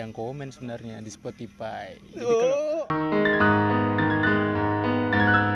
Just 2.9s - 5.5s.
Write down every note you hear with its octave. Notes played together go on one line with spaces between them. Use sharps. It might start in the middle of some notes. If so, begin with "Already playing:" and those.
Already playing: D#3 C#6 E6
G#3
A6
G#6
G#2 D#6 F#6
B3
D#3 A6
G#6
G#3 F#6 A6
G#2
B3
G#2 A6
G#6
F#6
E6 G#6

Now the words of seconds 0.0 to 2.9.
yang komen sebenarnya di Spotify. Jadi kalau Oh.